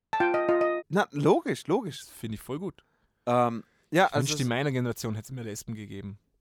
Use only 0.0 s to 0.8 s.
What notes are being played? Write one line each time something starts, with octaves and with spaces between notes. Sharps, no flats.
A5
F4 G5
D#5
F4 D#5
D#5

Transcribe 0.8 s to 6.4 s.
Na, logisch, logisch. Finde ich voll gut. Ähm, ja, Ich also wünschte, in meiner Generation hätte es mir Lesben gegeben.